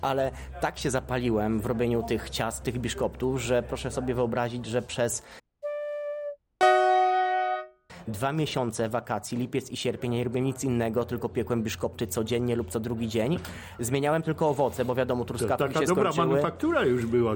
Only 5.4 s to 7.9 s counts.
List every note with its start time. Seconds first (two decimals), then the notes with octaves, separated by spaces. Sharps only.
5.63 D5
6.61 F#4 D#5 F#5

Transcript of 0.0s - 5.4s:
ale tak się zapaliłem w robieniu tych ciast, tych biszkoptów, że proszę sobie wyobrazić, że przez